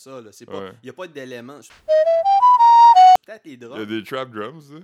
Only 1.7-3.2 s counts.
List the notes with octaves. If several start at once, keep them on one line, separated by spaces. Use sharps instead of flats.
D#5
E5
G5
B5
A#5
F#5